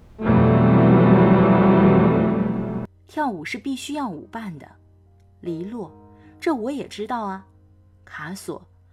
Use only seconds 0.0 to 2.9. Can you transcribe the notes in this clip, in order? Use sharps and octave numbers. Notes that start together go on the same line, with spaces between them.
F2 B2 E3 F#3 G3 A3